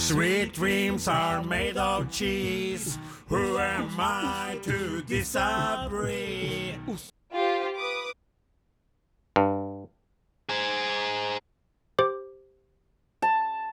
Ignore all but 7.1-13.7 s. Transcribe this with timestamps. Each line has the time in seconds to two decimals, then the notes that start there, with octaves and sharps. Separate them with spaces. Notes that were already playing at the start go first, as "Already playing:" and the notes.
7.34 F4 G4 C5
7.75 B4 D6 D#6
9.36 G2
10.49 G#4 C5
11.99 G4 C5 D6
13.22 A5